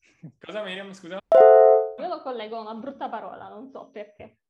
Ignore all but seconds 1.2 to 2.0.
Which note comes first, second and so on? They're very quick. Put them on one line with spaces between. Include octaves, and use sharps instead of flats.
E5 C5 F#5 A4